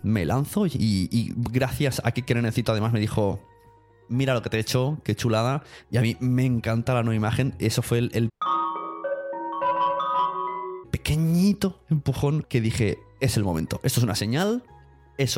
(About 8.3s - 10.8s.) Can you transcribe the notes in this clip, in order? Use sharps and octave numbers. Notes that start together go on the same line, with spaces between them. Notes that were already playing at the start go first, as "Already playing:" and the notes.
D#6
E4 C#6
G#4
C#5
E4
C#6
C#5 B5
B5
C#6
C#5
D#6
B5
F#4 C#6
F#4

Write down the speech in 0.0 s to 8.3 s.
me lanzo y, gracias a que necesito además me dijo, mira lo que te he hecho, qué chulada. Y a mí me encanta la nueva imagen. Eso fue el,